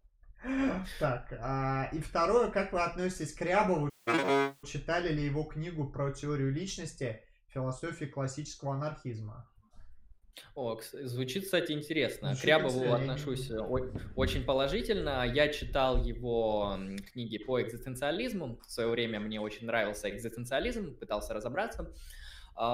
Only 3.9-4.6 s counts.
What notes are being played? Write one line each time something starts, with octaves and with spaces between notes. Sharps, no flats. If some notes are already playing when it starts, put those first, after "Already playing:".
A#2
E3
C#3
F#2
C#3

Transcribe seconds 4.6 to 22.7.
Читали ли его книгу про теорию личности, философии классического анархизма? О, звучит, кстати, интересно. Звучит К Рябову отношусь э, очень положительно. Я читал его книги по экзистенциализму. В свое время мне очень нравился экзистенциализм, пытался разобраться.